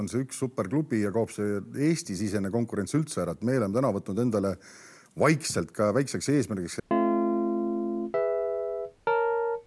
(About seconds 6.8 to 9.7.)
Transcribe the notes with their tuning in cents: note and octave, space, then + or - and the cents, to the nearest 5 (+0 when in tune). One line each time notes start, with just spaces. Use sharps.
A3 -25 C4 +35 F4 -30
G#4 -30 B4 +0 E5 +0
A#4 +0 C#5 +0 A5 +0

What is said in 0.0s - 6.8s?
on see üks superklubi ja kaob see Eesti-sisene konkurents üldse ära, et me oleme täna võtnud endale äh, vaikselt ka väikseks eesmärgiks,